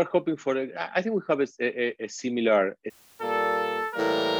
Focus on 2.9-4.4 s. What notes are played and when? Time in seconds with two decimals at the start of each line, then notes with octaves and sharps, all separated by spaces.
3.21 A#2 G3 A#3 A4
3.94 A2 E3 G3 A#3 A#4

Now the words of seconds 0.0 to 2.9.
hoping for. I think we have a, a, a similar a